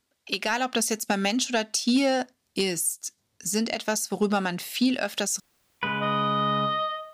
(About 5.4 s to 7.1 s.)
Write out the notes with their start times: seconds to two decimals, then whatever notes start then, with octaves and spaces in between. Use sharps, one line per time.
5.83 C#3 G#3 B4
6.01 D#5